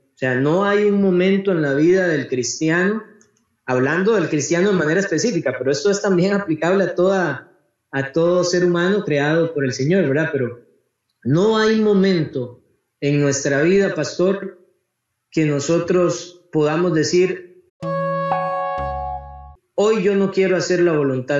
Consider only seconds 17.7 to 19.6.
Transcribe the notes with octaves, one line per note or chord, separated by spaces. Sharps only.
E3 C#5
F#5 G#5
C#2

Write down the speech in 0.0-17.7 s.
O sea, no hay un momento en la vida del cristiano, hablando del cristiano de manera específica, pero esto es también aplicable a, toda, a todo ser humano creado por el Señor, ¿verdad? Pero No hay momento en nuestra vida, pastor, que nosotros podamos decir,